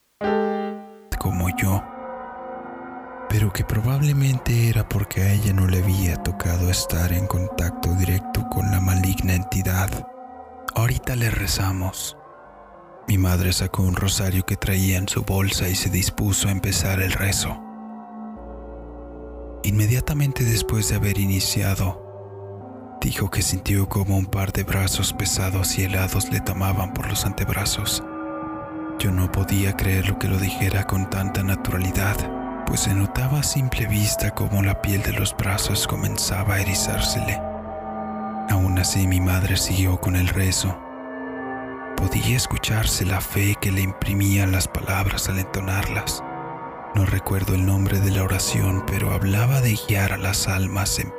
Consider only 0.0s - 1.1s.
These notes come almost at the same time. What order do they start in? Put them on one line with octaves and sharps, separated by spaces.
G#3 G4 A4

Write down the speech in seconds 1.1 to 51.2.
como yo, pero que probablemente era porque a ella no le había tocado estar en contacto directo con la maligna entidad. Ahorita le rezamos, mi madre sacó un rosario que traía en su bolsa y se dispuso a empezar el rezo. Inmediatamente después de haber iniciado, dijo que sintió como un par de brazos pesados y helados le tomaban por los antebrazos. Yo no podía creer lo que lo dijera con tanta naturalidad, pues se notaba a simple vista como la piel de los brazos comenzaba a erizársele. Aún así mi madre siguió con el rezo Podía escucharse la fe que le imprimían las palabras al entonarlas. No recuerdo el nombre de la oración, pero hablaba de guiar a las almas en